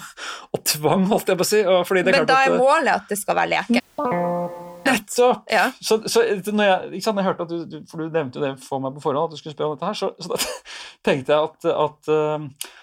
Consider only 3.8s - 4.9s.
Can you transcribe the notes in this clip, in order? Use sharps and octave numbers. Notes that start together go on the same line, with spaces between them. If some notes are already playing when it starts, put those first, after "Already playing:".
D4
B3
F3